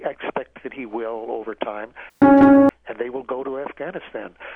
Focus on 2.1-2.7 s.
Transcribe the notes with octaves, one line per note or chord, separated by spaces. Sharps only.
C#4
C#4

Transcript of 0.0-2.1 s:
but right. I expect that he will over time,